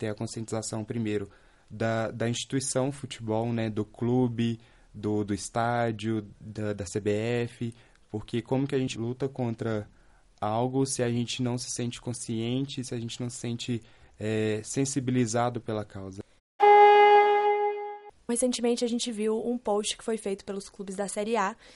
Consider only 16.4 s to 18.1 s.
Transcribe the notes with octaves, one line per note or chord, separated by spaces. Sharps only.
G#4